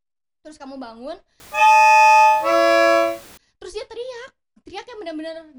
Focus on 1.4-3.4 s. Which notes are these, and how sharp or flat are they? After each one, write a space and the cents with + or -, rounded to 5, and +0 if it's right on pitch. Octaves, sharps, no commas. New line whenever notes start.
D#5 +0 A5 -20
E4 +30 C#5 +15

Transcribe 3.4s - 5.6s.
terus dia teriak. Teriak yang bener-bener